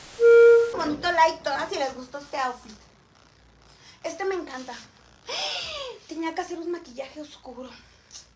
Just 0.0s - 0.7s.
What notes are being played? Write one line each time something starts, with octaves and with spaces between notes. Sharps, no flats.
A#4